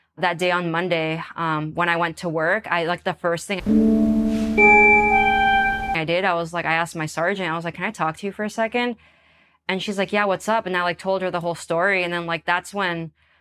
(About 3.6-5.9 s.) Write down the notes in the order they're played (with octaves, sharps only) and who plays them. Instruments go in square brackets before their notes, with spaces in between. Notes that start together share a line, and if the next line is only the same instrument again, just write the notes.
[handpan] G#3 A3 D4
[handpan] G#4 [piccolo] D7
[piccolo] G5